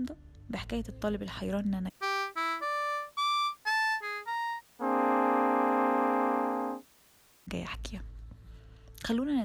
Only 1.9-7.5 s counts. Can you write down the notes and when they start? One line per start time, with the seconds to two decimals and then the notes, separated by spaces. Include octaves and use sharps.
2.02 G4
2.37 E4
2.62 D5
3.17 D6
3.66 A5
4.03 G#4
4.27 A#5
4.82 A#3 C4 D4 G#4